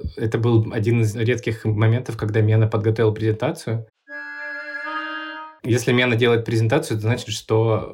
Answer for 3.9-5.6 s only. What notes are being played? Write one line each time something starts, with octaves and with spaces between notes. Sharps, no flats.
D4 F6 G#6
D#4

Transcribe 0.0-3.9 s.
Это был один из редких моментов, когда Мена подготовил презентацию.